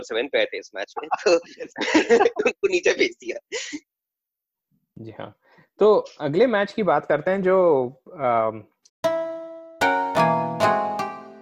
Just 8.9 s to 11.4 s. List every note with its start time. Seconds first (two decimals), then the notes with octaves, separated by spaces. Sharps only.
9.04 E4
9.81 C#4 F#4 A#4 F#5 G5
10.15 B2 E3 A#3 G#5
10.60 G#3 A3 C4 F#4 G#4
10.99 G4